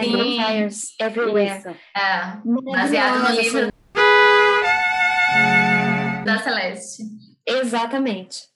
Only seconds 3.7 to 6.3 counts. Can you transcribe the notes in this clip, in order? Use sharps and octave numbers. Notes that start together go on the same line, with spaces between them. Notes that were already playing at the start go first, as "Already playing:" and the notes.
G#4 B4
F#5 A5
C#3 F#3 A3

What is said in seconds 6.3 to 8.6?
da Celeste. Exatamente.